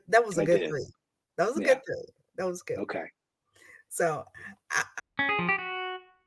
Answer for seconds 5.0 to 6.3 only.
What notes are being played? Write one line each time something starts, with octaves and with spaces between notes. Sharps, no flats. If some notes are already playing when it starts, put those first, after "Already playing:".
C#4
G#4
F3
G4
F#4